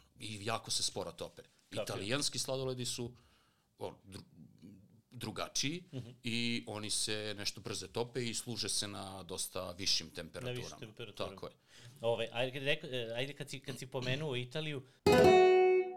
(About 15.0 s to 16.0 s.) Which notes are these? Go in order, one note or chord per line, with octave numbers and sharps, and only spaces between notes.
G#4
B3
A3
F#4